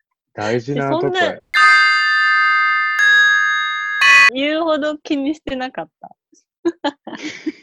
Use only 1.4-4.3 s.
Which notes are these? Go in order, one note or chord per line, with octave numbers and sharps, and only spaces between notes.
D#6 G6 A6 C7
G#6
C#6 A6 B6 D#7 F#7